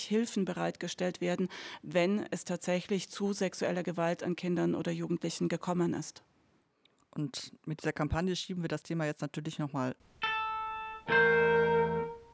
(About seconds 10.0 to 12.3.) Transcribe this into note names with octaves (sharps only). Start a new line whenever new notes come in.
A4
E2 A3 A#4 C5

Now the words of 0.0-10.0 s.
Hilfen bereitgestellt werden, wenn es tatsächlich zu sexueller Gewalt an Kindern oder Jugendlichen gekommen ist. Und mit dieser Kampagne schieben wir das Thema jetzt natürlich nochmal